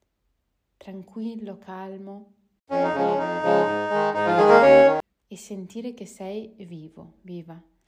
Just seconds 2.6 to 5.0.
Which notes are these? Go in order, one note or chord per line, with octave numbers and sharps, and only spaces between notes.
F2 C#4
D#4
C#3 F3 G#3 C#4
C#4
F2 D#4
C#3 F3 G#3
G#2
D#3 G#3
G#2 D#4
F3 F4
D#3 G#3 G#4
A#3 A#4
D#2 C#4 C#5
D#3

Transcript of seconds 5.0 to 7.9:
e sentire che sei vivo, viva.